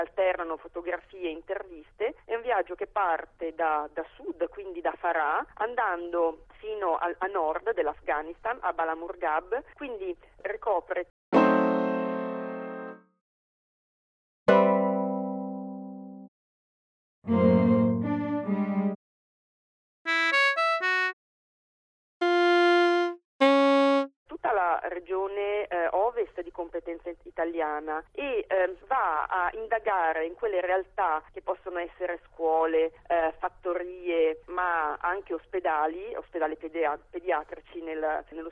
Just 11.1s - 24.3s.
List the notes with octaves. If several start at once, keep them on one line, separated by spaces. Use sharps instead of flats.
F#3 A3 C4 D#4 C5
G3 C4 B4 E5
F#2 A2 A#3 C5
D4
G3 G#3
E4
C#5
E5
F#4
F4
C#4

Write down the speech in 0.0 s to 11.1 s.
alternano fotografie e interviste. È un viaggio che parte da, da sud, quindi da Farah, andando fino a, a nord dell'Afghanistan, a Balamurgab, quindi ricopre